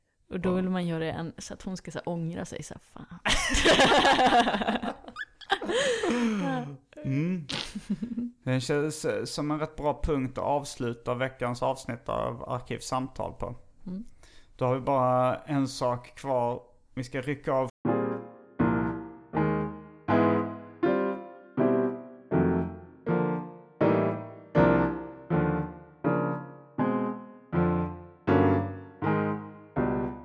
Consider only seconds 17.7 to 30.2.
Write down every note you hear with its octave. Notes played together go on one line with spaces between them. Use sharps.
A#2 G3 C4 F4 G#4
C2 A#2 F3 A#3
D#2 D#3 G#3
G#2 E3 G#3 B3 E4
G3 C4 F4
B2 G3 C4 E4 G4
F2 C3 D#3 F#3 A3
D3 F3 A#3
A2 E3 G3 A#3 D#4
C2 C3 F3 A#3 D4
D#2 D3 F3
C#3 F3 A#3 D4
B2 G#3 C4
F2 D3 F3
G2 D3 F#3 A#3 C#4
G#2 D#3 G#3
C#2 B2 G3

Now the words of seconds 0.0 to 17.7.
Och då vill man göra en, så att hon ska så här, ångra sig så här, fan. Det känns som en rätt bra punkt att avsluta veckans avsnitt av Arkivsamtal på. Då har vi bara en sak kvar. Vi ska rycka av